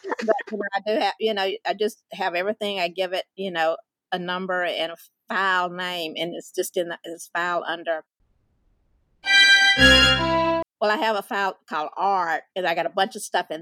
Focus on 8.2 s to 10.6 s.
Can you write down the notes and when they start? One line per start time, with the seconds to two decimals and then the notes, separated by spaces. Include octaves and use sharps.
9.27 G5 G6 B6
9.78 C2 C4 F6 G#6
10.18 E4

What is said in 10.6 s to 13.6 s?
well i have a file called art and i got a bunch of stuff in